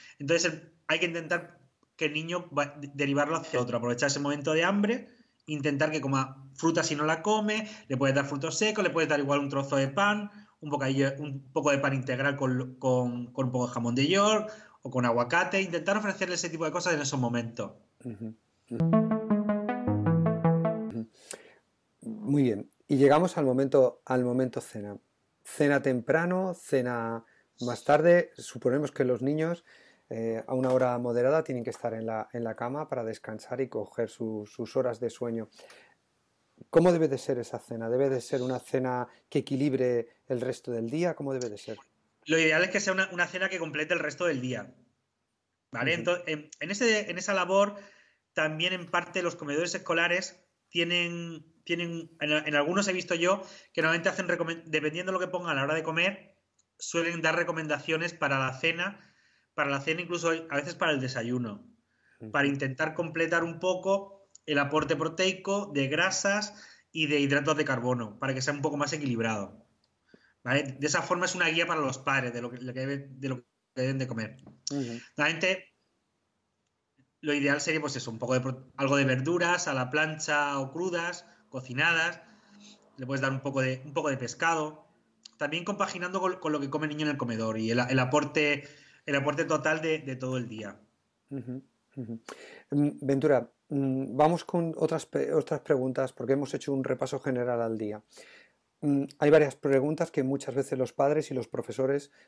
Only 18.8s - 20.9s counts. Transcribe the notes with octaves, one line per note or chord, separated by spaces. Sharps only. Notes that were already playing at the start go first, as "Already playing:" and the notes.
Already playing: E3
A3
A3
G#3
G#3
B3
G#2
E3
A3
E3
A3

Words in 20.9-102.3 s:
Muy bien. Y llegamos al momento, al momento cena cena temprano, cena más tarde. Suponemos que los niños eh, a una hora moderada tienen que estar en la, en la cama para descansar y coger sus horas de sueño. ¿Cómo debe de ser esa cena? ¿Debe de ser una cena que equilibre el resto del día? ¿Cómo debe de ser? Lo ideal es que sea una, cena que complete el resto del día. ¿Vale? Entonces, en, ese, en esa labor, también en parte los comedores escolares tienen, tienen en, algunos he visto yo, que normalmente hacen, dependiendo de lo que pongan a la hora de comer, suelen dar recomendaciones para la cena, para la cena incluso a veces para el desayuno, para intentar completar un poco el aporte proteico de grasas y de hidratos de carbono, para que sea un poco más equilibrado. De esa forma es una guía para los padres de lo que, de, lo que de comer. Normalmente lo ideal sería pues eso, un poco de algo de verduras a la plancha o crudas, cocinadas. Le puedes dar un poco de, un poco de pescado. También compaginando con, lo que come el niño en el comedor y el, aporte, el aporte total de, todo el día. Mm, Ventura, mm, vamos con otras, otras preguntas porque hemos hecho un repaso general al día. Mm, hay varias preguntas que muchas veces los padres y los profesores